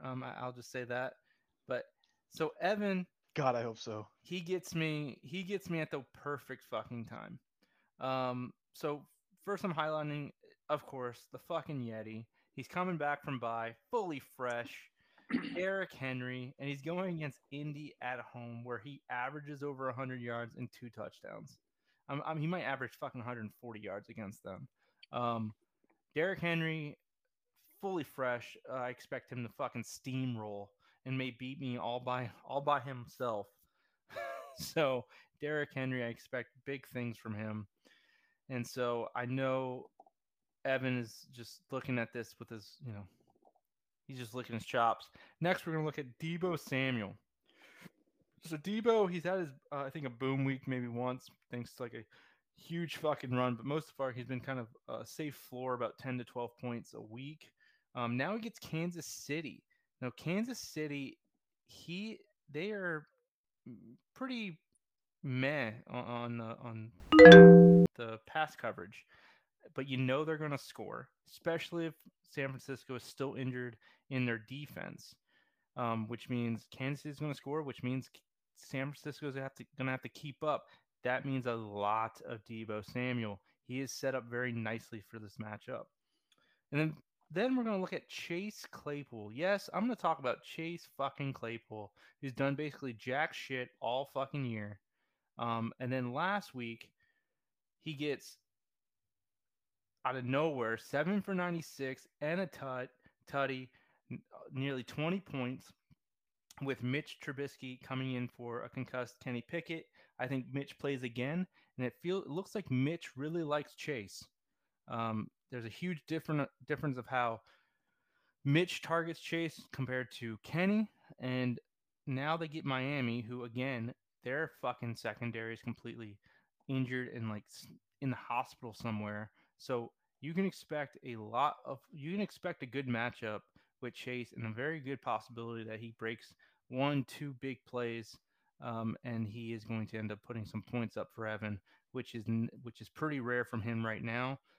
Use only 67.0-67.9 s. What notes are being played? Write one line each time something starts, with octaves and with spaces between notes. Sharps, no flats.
D#4
B4
F3
G4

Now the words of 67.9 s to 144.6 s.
the pass coverage, but you know they're going to score, especially if San Francisco is still injured in their defense, um, which means Kansas is going to score, which means San Francisco is going to have to keep up. That means a lot of Deebo Samuel. He is set up very nicely for this matchup. And then then we're going to look at Chase Claypool. Yes, I'm going to talk about Chase fucking Claypool, who's done basically jack shit all fucking year. Um, and then last week, he gets out of nowhere seven for 96 and a tut, tutty, n- nearly 20 points with Mitch Trubisky coming in for a concussed Kenny Pickett. I think Mitch plays again, and it feels it looks like Mitch really likes Chase. Um, there's a huge different difference of how Mitch targets Chase compared to Kenny, and now they get Miami, who again their fucking secondary is completely injured and like in the hospital somewhere. So you can expect a lot of you can expect a good matchup with Chase and a very good possibility that he breaks one, two big plays, um, and he is going to end up putting some points up for Evan, which is which is pretty rare from him right now,